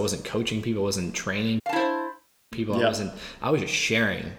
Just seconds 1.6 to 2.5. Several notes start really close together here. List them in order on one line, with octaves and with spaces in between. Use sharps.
F5 A5 E4 C5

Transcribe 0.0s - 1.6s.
wasn't coaching people. I wasn't training